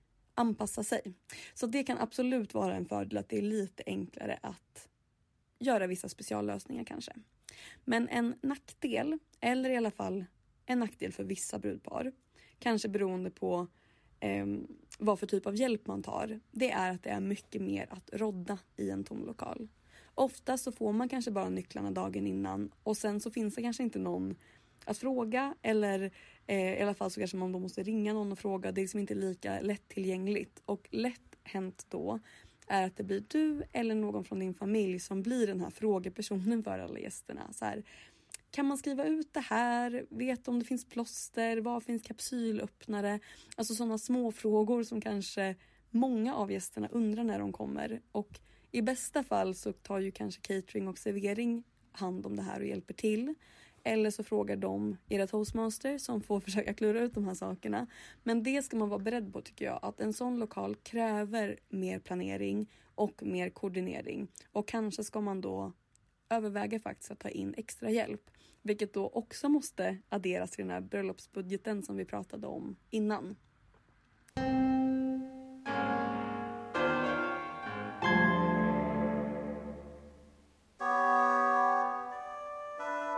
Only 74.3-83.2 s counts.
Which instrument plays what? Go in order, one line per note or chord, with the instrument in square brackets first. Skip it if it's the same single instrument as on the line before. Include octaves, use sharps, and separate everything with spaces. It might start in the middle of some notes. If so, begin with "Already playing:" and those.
[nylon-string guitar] C4
[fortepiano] C2 G#2 A#3 C#4 G#5
E2 D#3 F4 C5 D5 F6
C#5 F5 G5
G#2 G5
[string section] D2 [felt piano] F3 G3 [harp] A5 C6 G#6
[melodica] B3 G4 C#5
D5
D4 B4 E5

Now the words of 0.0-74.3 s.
anpassa sig. Så det kan absolut vara en fördel att det är lite enklare att göra vissa speciallösningar kanske. Men en nackdel, eller i alla fall en nackdel för vissa brudpar, kanske beroende på eh, vad för typ av hjälp man tar, det är att det är mycket mer att rodda i en tom lokal. Ofta så får man kanske bara nycklarna dagen innan och sen så finns det kanske inte någon att fråga eller eh, i alla fall så kanske man då måste ringa någon och fråga. Det är liksom inte lika lättillgängligt och lätt hänt då är att det blir du eller någon från din familj som blir den här frågepersonen för alla gästerna. Så här, kan man skriva ut det här? Vet om det finns plåster? Var finns kapsylöppnare? Alltså sådana små frågor som kanske många av gästerna undrar när de kommer. Och i bästa fall så tar ju kanske catering och servering hand om det här och hjälper till. Eller så frågar de era toastmaster som får försöka klura ut de här sakerna. Men det ska man vara beredd på tycker jag. Att en sån lokal kräver mer planering och mer koordinering. Och kanske ska man då överväga faktiskt att ta in extra hjälp. Vilket då också måste adderas till den här bröllopsbudgeten som vi pratade om innan.